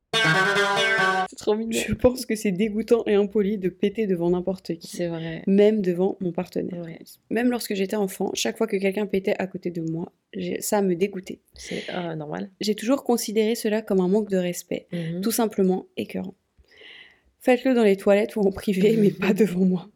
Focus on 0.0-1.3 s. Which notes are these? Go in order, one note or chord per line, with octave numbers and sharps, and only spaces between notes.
A3
D#3
F#3
G3
G3
A3
F#3